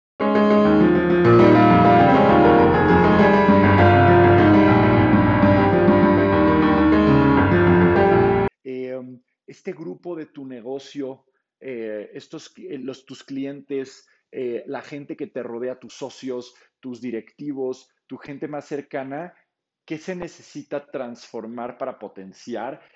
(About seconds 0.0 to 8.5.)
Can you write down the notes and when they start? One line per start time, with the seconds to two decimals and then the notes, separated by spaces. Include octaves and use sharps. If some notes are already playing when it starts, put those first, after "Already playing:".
0.20 G#3 C#4
0.35 G#3
0.50 G#3
0.65 D#2
0.81 F3
0.95 F3
1.10 F3
1.25 A#2
1.39 G3 D#4
1.55 G3 F4
1.70 F2
1.85 G3 F4
1.99 C#3 G4
2.09 C4
2.14 G#3 C#4
2.29 D#2 F4
2.44 D#2 A#4
2.59 F1 A#4
2.74 F1 G#4
2.88 F2 G#4
3.04 G#3
3.19 G3 G#4
3.33 G3
3.48 G2
3.63 G1
3.78 G1 F4
3.94 C3
4.08 F3
4.23 G1
4.38 G#2 D#4
4.53 G3
4.67 A#1
4.83 A#1
4.97 G#1
5.13 G2
5.27 G#1
5.42 G2
5.57 G#1 G4
5.73 F3
5.88 G2
6.03 G2
6.17 G3
6.32 D#2
6.47 D#3
6.62 D#2
6.77 D#2
6.92 G#3
7.07 C#3
7.22 C#3
7.37 G1
7.51 F3
7.67 F2
7.81 F2
7.95 G3 G4
8.11 A#1